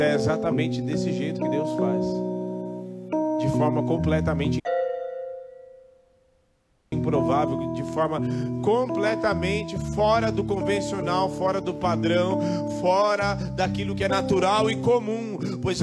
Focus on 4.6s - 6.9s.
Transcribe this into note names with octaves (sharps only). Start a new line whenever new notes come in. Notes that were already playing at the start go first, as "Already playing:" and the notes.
B4 C5 E5 F5